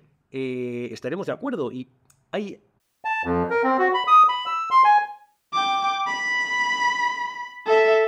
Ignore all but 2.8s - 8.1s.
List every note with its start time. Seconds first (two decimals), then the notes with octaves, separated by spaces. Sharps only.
3.05 A5
3.25 F2
3.50 A#4
3.63 C4
3.79 F#4
3.94 B5
4.07 D#6
4.28 B5
4.46 E6
4.71 C6
4.85 G#5
5.53 G5 D6
6.07 B5
7.66 A4 E5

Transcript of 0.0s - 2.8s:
eh, estaremos de acuerdo. Y hay